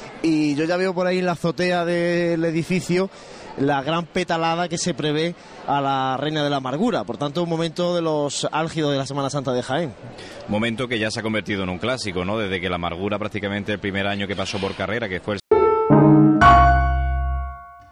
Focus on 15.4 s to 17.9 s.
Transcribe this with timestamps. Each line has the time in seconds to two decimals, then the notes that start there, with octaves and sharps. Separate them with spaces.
15.51 A4
15.90 D3 G#3 D#4
16.41 C2 F5 C#6 F#6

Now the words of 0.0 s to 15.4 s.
y yo ya veo por ahí en la azotea del edificio la gran petalada que se prevé a la Reina de la Amargura. Por tanto, un momento de los álgidos de la Semana Santa de Jaén. Momento que ya se ha convertido en un clásico, ¿no? Desde que la Amargura prácticamente el primer año que pasó por carrera, que fue el